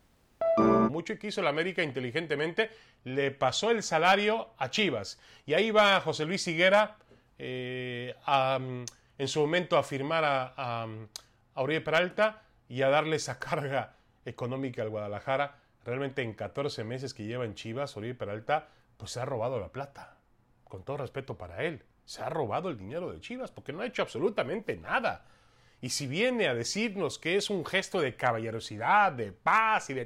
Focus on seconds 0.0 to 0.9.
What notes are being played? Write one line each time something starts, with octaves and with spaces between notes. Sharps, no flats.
E5
C2 A2 G3 D6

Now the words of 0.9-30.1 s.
mucho y que hizo la América inteligentemente, le pasó el salario a Chivas. Y ahí va José Luis Higuera eh, en su momento a firmar a, a, a Peralta y a darle esa carga económica al Guadalajara. Realmente en 14 meses que lleva en Chivas, Oribe Peralta, pues se ha robado la plata. Con todo respeto para él, se ha robado el dinero de Chivas porque no ha hecho absolutamente nada. Y si viene a decirnos que es un gesto de caballerosidad, de paz y de